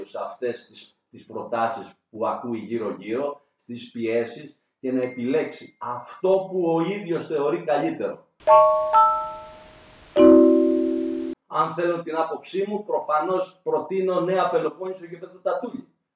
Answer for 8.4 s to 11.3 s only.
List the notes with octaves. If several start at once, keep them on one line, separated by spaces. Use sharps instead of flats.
D#5 A5 C#6
A5 E6
C4 E4 F#4 D5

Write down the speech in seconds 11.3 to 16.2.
Αν θέλω την άποψή μου, προφανώς προτείνω νέα Πελοπόννησο και Πέτρο Τατούλη.